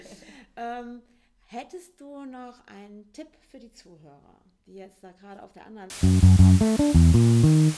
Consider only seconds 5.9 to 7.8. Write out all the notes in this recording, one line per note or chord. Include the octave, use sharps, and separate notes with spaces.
F#2
F#2
F#2
A3
D4
E2
A#2
D#3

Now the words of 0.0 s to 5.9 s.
ähm, hättest du noch einen Tipp für die Zuhörer, die jetzt da gerade auf der anderen